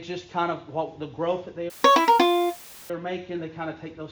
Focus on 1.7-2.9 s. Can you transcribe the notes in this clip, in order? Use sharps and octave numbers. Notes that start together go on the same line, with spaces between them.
C#5
E4
A#4
F4